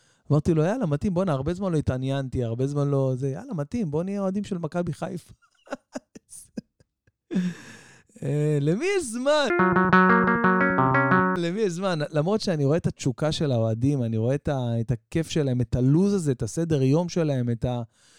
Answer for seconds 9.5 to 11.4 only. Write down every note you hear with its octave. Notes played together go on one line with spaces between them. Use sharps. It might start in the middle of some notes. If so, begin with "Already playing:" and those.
Already playing: F4
F#3
F#3
F#3
A#3
A#3
F#3
C#4
C3
C#4
F#3